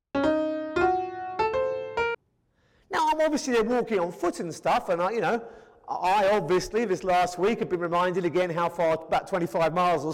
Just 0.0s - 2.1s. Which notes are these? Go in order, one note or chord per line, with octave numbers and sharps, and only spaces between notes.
C#4
D#4
F4
F#4
A4
C5
A#4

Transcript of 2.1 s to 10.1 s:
Now, I'm obviously they're walking on foot and stuff, and I, you know, I obviously this last week have been reminded again how far about 25 miles or